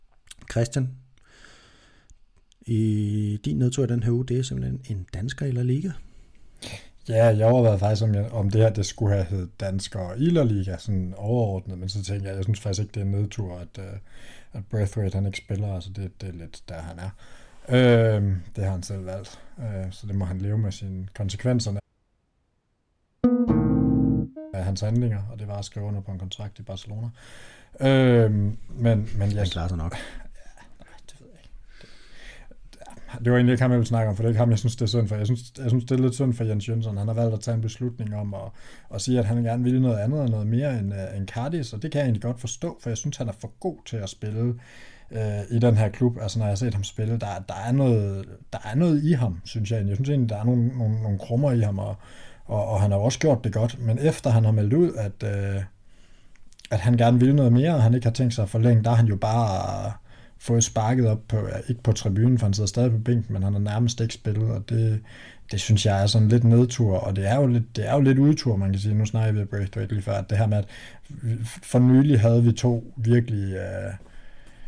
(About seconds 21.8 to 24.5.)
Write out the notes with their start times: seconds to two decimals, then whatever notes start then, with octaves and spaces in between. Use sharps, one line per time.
23.24 A#3 B3
23.48 B1 A2 D#3
23.69 C4
24.36 D#4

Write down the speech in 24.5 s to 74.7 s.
af hans handlinger, og det var at skrive under på en kontrakt i Barcelona. Øh, men, men jeg, han klarer sig nok det var egentlig ikke ham, jeg ville snakke om, for det er ikke ham, jeg synes, det er synd for. Jeg synes, jeg synes det er lidt synd for Jens Jønsson. Han har valgt at tage en beslutning om at, at sige, at han gerne vil noget andet og noget mere end, uh, end Cardis, og det kan jeg egentlig godt forstå, for jeg synes, han er for god til at spille uh, i den her klub. Altså, når jeg har set ham spille, der, der, er, noget, der er noget i ham, synes jeg. Jeg synes egentlig, der er nogle, nogle, nogle krummer i ham, og, og, og han har også gjort det godt. Men efter han har meldt ud, at, uh, at han gerne vil noget mere, og han ikke har tænkt sig at forlænge, der er han jo bare... Uh, fået sparket op på, ja, ikke på tribunen, for han sidder stadig på bænken, men han har nærmest ikke spillet, og det, det synes jeg er sådan lidt nedtur, og det er jo lidt, det er jo lidt udtur, man kan sige. Nu snakker vi om Braithwaite lige før, at det her med, at for nylig havde vi to virkelig, øh,